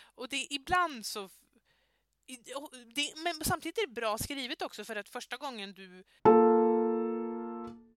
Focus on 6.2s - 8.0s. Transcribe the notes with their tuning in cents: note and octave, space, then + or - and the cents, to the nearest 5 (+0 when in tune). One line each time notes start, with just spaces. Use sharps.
A#3 +0 F4 +0 A4 +0